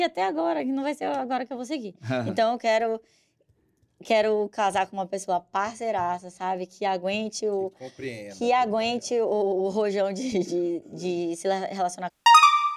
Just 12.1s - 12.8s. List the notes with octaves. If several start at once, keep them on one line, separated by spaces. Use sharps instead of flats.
A#5
D#6
D6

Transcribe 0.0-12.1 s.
até agora, que não vai ser agora que eu vou seguir. Então eu quero quero casar com uma pessoa parceiraça, sabe, que aguente o Compreendo. que aguente o, o rojão de, de, de se relacionar